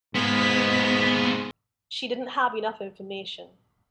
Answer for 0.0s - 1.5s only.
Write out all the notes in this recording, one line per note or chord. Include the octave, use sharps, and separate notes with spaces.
G#2 G#3 A#3 B3 B6